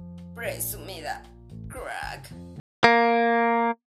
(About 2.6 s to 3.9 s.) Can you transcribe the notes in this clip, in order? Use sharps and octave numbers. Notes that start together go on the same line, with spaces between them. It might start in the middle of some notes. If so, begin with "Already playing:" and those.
A#3